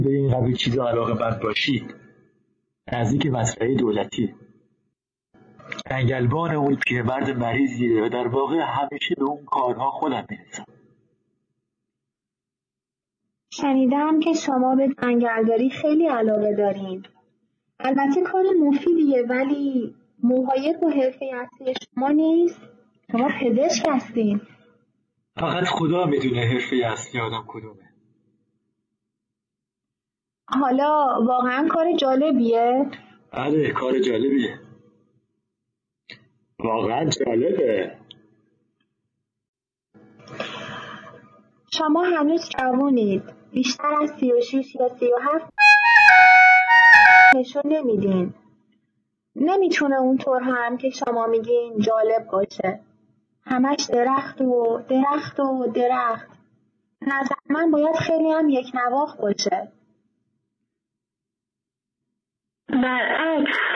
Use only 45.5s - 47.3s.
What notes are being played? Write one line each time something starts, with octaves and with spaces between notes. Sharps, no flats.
G#5
A#5
G#5
F#5
A#5
A#5
G#5
F#5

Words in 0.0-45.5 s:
به این قبیل چیزا علاقه مند باشید نزدیک مزرعه دولتی. انگلبان اون پیرمرد مریضیه و در واقع همیشه به اون کارها خودم می‌رسم. شنیدم که شما به جنگلداری خیلی علاقه دارین. البته کار مفیدیه ولی مهایر با حرفه اصلی شما نیست. شما پزشک هستین. فقط خدا می‌دونه حرفه اصلی آدم کدومه. حالا واقعا کار جالبیه؟ بله کار جالبیه. واقعا جالبه. شما هنوز جوونید. بیشتر از سی و شیش یا سی و هفت